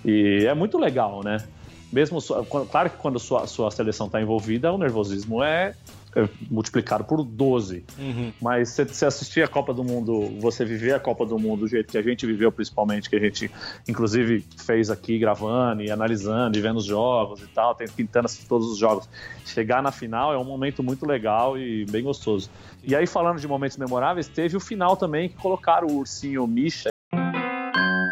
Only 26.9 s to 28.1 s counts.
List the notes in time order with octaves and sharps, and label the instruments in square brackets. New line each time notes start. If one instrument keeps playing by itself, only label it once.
[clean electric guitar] F3 C4
B3 C4 B4
[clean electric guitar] F#2 C6 [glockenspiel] G6 G#6